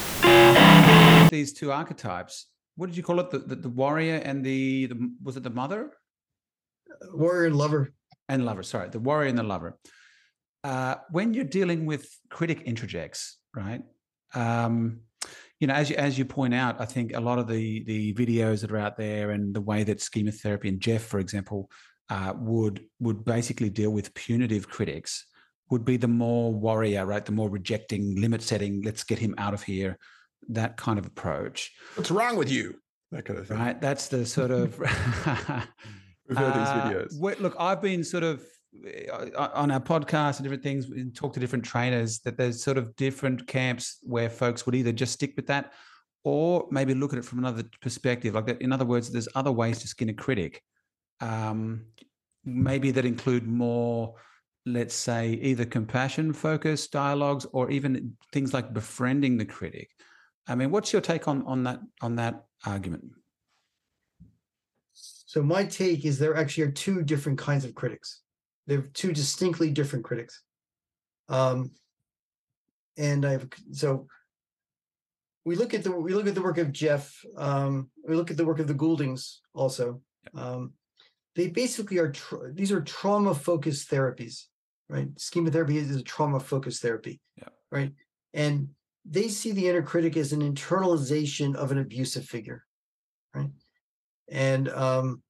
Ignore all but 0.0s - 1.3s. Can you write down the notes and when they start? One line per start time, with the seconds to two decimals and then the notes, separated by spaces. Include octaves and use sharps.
0.24 C3 F4
0.56 E3 G3 D4 B4 C5 D#5
0.84 B2 D3 E3 G#3 F4 A4